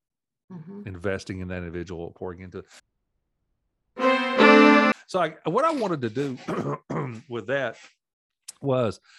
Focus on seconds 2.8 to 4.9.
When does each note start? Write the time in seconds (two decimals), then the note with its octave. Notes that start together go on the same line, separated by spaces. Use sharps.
4.01 B3 C4 C5
4.37 A3 C4 D4 A4 D5